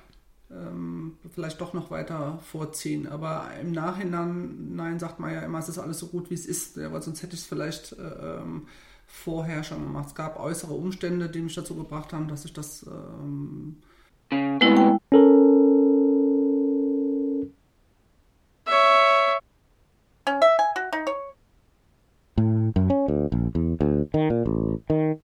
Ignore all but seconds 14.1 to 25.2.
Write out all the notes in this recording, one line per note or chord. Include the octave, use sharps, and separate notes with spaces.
C#3
A2 C3 G#3 B3 E4
G5
C#4 A4 A#4
C#5 E5
C#4
E5
G#5
F#4
D#4
C#5
A2
F#2
C#4
D2
A#1
E2
D2
D#3
A#2
A1
D#3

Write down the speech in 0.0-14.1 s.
ähm, vielleicht doch noch weiter vorziehen. Aber im Nachhinein nein, sagt man ja immer, es ist alles so gut, wie es ist, ja, weil sonst hätte ich es vielleicht äh, ähm, vorher schon gemacht. Es gab äußere Umstände, die mich dazu gebracht haben, dass ich das ähm,